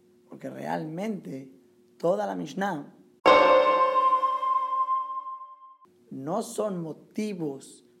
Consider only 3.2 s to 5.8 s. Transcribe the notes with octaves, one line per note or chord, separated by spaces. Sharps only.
D4 C5 C#5 C6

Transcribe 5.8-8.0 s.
no son motivos